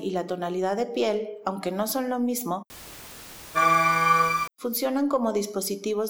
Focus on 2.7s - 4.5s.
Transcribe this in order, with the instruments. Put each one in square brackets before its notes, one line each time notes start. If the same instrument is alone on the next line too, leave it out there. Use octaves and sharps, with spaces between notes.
[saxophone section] E3 [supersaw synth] D6